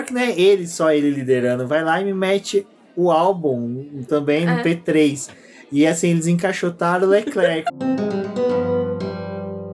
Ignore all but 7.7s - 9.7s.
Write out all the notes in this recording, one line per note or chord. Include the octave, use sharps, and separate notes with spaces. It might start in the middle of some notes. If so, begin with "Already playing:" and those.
Already playing: F2 D3 F3
C4
G#3
G3
G#3
B3
G2 F3
G3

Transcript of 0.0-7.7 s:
que não é ele, só ele liderando. Vai lá e me mete o álbum também no É. P3. E assim, eles encaixotaram o Leclerc.